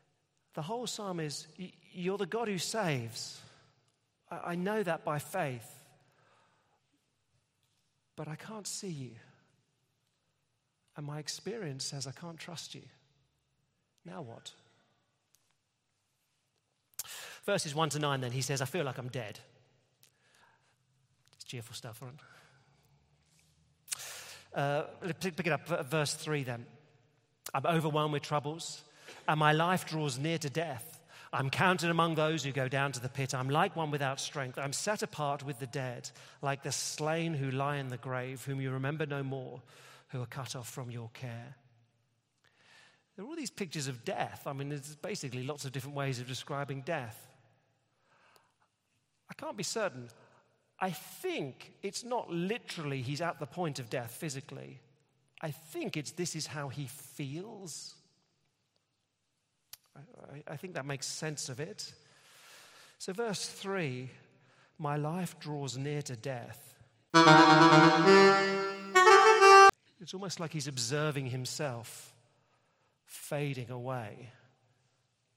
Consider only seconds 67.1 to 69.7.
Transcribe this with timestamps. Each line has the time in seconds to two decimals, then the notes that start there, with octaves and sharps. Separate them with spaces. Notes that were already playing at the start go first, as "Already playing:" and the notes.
67.15 E3
67.27 D#3
67.38 E3
67.49 D#3
67.60 E3
67.71 D#3
67.82 E3
68.05 G3
68.95 F#4
69.06 A4
69.10 G4
69.26 A4
69.41 G4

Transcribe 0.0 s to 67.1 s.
the whole psalm is You're the God who saves. I know that by faith, but I can't see you. And my experience says, I can't trust you. Now what? Verses 1 to 9, then, he says, I feel like I'm dead. It's cheerful stuff, right? Uh, pick it up, verse 3 then. I'm overwhelmed with troubles, and my life draws near to death. I'm counted among those who go down to the pit. I'm like one without strength. I'm set apart with the dead, like the slain who lie in the grave, whom you remember no more who are cut off from your care. There are all these pictures of death. I mean, there's basically lots of different ways of describing death. I can't be certain. I think it's not literally he's at the point of death physically. I think it's this is how he feels. I, I, think that makes sense of it. So, verse 3 my life draws near to death.